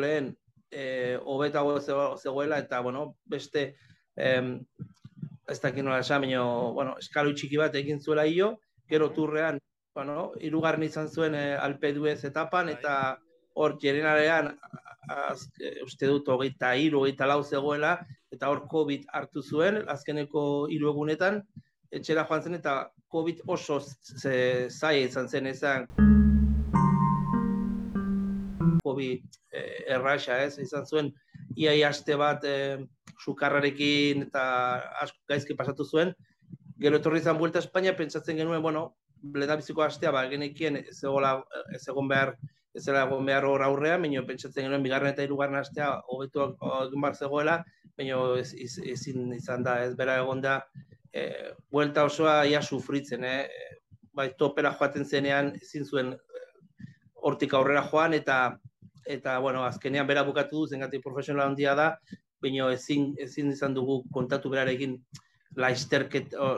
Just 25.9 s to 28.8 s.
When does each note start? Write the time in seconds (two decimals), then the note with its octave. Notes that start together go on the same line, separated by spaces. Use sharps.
25.98 C#2 D3 G#3 A3
26.73 D3 F#3 G3 A#5 C6
27.33 G3 A#3
27.95 G3
28.60 E3 F3